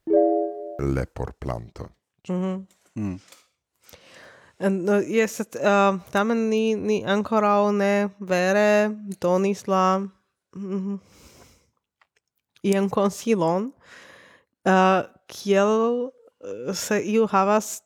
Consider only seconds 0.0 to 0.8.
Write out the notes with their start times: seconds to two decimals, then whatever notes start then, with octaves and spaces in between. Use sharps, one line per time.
0.07 E4
0.10 G#4
0.13 D5
0.16 F5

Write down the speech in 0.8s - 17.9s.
lepor planto. Mhm. Mm -hmm. mm. And, uh, yes, uh, tamen ni, ni ancora ne vere donis la mm -hmm, ian consilon uh, eh, kiel eh, se iu havas